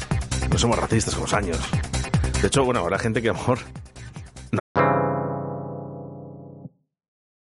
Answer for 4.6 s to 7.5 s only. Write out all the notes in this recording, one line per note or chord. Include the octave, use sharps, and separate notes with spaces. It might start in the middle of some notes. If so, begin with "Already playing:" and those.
G2 C#3 E3 C4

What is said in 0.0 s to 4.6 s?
No somos racistas con los años. De hecho, bueno, habrá gente que a lo mejor no